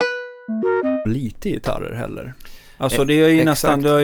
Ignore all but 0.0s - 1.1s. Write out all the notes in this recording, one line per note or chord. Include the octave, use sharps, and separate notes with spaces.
B4
A3
F#4 A#4
C4 D#5